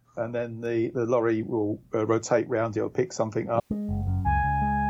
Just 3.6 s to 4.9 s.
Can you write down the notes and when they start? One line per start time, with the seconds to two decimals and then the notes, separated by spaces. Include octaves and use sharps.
3.71 G#3
3.89 F#1
4.07 F#2
4.25 C#2 G#5
4.44 C#2
4.62 G#3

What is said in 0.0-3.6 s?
And then the, the lorry will uh, rotate round. It'll pick something up.